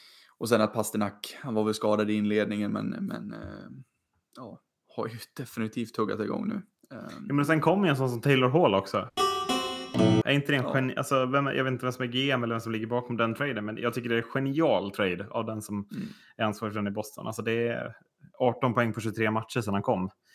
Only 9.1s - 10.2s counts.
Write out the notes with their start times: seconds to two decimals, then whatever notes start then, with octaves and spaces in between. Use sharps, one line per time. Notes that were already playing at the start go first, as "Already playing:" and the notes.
9.18 F#4 G4
9.49 C4 F#4
9.95 B1 A2